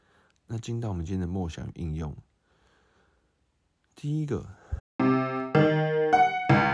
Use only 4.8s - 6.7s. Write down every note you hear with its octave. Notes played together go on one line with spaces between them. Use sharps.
C3
D#3
F#5
C#2